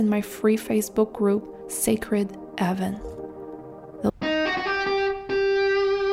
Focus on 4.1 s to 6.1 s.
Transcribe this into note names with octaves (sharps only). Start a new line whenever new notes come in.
D#4
F#4
F#4
G4
G4
G4